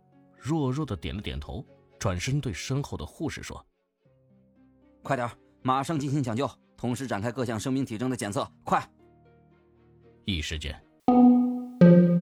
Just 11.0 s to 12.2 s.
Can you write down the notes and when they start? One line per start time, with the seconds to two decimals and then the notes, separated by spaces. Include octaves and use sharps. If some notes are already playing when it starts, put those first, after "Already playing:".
11.08 B3
11.81 F3